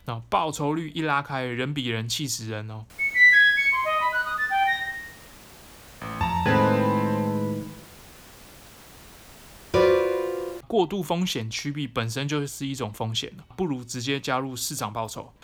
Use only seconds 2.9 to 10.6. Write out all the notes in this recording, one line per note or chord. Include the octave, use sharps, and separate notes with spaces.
C#7
B6
G#6
C#7
C6
D#5
B5
F#6
D#6
A6
G5
A#6
A1
F2 A5 A#5
A2 D#3 G#3 C4 B4 A5 G#6
F4 F#4 B4 C5 D5